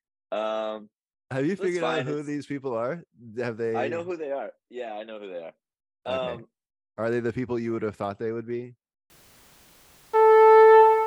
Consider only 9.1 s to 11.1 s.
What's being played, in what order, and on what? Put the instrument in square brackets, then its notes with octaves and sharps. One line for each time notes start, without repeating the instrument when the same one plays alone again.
[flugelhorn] A4